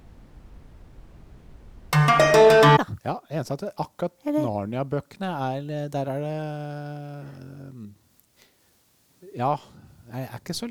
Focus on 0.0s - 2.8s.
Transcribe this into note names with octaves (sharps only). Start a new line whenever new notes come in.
D3
A#3
D#5
A3
A3
D3